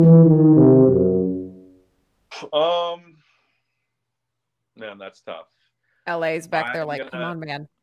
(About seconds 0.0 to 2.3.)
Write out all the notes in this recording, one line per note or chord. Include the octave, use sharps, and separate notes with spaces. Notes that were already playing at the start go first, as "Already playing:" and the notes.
Already playing: E3
D#3
C3
F#2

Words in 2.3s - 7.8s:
Um, man, that's tough. LA's back there I'm like, gonna- come on, man.